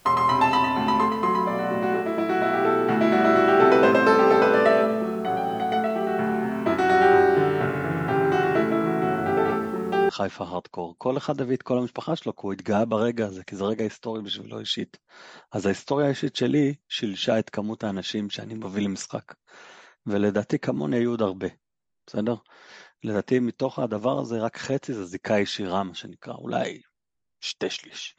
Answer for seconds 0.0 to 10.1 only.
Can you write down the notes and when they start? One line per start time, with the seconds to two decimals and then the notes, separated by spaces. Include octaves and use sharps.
0.05 E1 C6
0.17 C6
0.29 C3 B5
0.41 A5
0.53 E1 B5
0.64 B5
0.76 D2
0.88 B5
1.00 A3 C6
1.12 B5
1.23 F#3 C6
1.35 B5
1.47 B1 D5
1.59 F#4
1.71 A2 F#4
1.83 F#4
1.94 A3 F#4
2.06 E4
2.17 F#3 E4
2.29 F#4
2.41 B1 E4
2.53 G4
2.65 B2 A4
2.88 D2 F#4
3.01 E4
3.12 G3 F#4
3.24 E4
3.35 D2 F#4
3.48 G4
3.59 C3 A4
3.72 B4
3.83 A1 C5
3.95 C5
4.07 G3 A4
4.19 G4
4.30 A1 A4
4.42 B4
4.54 A2 D5
4.66 E5
4.78 A3
5.01 F#3
5.25 A1 F#5
5.37 G5
5.48 A2
5.60 F#5
5.72 A3 F#5
5.84 E5
5.95 F#3 G4
6.07 F#4
6.19 D2
6.43 C3
6.66 F#2 E4
6.78 F#4
6.89 G3 F#4
7.01 G4
7.13 F#2
7.37 D3
7.61 F#1
7.84 E3
8.08 F#1 G4
8.32 F#2 F#4
8.43 F#4
8.55 A3 E4
8.71 E4
8.79 E3
8.86 F#4
9.02 G1 F#4
9.14 F#4
9.26 F#2 G4
9.37 A4
9.45 G4
9.49 A3 A4
9.73 F#3
9.92 G4